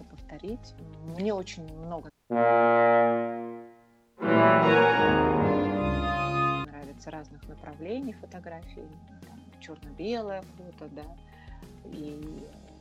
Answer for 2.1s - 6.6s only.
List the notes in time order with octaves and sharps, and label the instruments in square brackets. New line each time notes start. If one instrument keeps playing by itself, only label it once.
[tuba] A#2
[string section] A#2 E3 F#3 G3 A3 C4
A#4 C#5 F#5 G#5 A#5
G#1 D#2 C3
G2 D4 F4
C#2 F4 D#6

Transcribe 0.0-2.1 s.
повторить. Мне очень много